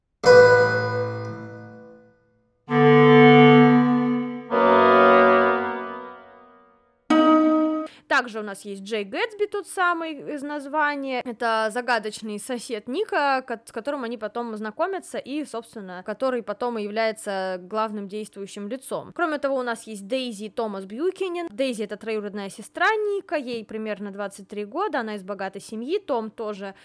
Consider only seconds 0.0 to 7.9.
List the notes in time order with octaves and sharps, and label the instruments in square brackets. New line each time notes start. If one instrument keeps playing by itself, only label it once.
[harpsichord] A1 B4
[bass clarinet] D3 [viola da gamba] B3
[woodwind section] F#2 A#3 B3
[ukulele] D#4